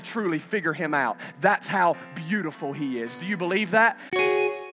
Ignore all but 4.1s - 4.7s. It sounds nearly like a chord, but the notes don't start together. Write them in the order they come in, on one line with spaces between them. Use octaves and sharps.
F#4 C#5 G#4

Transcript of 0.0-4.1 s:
truly figure him out. That's how beautiful he is. Do you believe that?